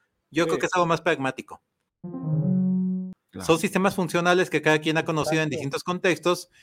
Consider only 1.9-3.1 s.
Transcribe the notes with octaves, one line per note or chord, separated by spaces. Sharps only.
F3
C4
D#3
C#3
F#3